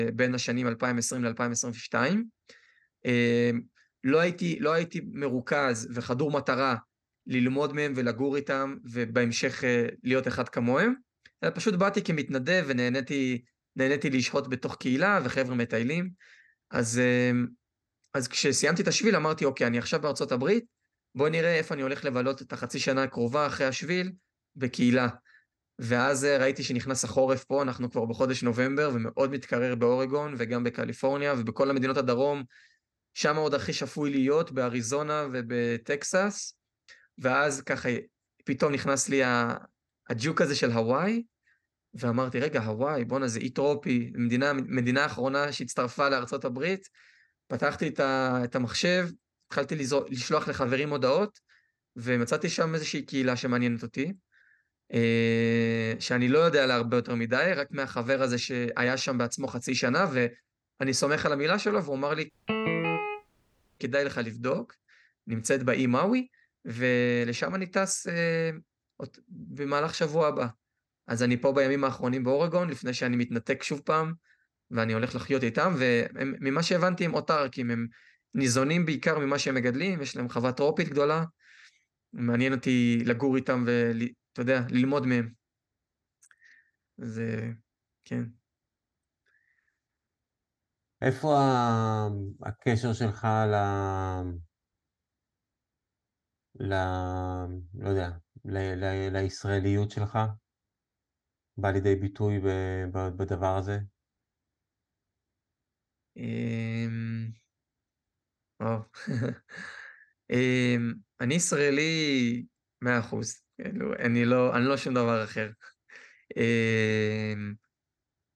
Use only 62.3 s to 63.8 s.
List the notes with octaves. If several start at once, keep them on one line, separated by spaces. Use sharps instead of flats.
A3
E3
G#4